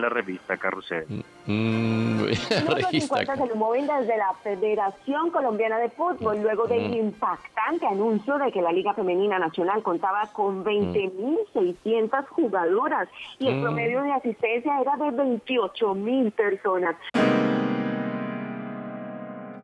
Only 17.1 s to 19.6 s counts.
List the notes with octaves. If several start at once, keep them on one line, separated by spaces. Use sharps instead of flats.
C3 D#3 G3 G#3 A#3 B3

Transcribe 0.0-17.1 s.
la revista Carrusel. Mm, Minuto revista. 50 se lo mueven desde la Federación Colombiana de Fútbol, luego del Mm. impactante anuncio de que la Liga Femenina Nacional contaba con 20.600 jugadoras y el Mm. promedio de asistencia era de 28.000 personas.